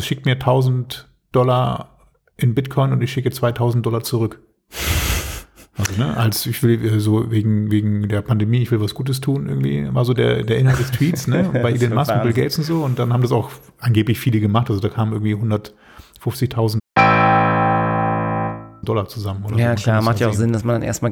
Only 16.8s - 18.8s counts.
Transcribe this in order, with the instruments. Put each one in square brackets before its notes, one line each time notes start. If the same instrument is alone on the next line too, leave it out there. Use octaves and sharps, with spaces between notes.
[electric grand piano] A1 G5 E6 D7